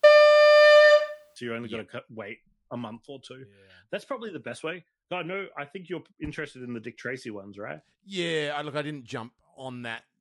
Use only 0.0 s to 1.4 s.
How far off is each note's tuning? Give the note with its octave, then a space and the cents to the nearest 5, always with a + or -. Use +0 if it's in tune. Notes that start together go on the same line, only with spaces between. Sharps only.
D5 +30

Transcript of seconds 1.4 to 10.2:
So you're only going to wait a month or two. Yeah. That's probably the best way. I know. I think you're interested in the Dick Tracy ones, right? Yeah, I, look, I didn't jump on that